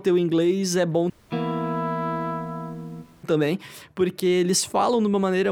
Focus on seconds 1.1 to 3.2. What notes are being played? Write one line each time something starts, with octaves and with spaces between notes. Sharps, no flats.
E3 A#3 B3 E4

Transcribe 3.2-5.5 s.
também, porque eles falam de uma maneira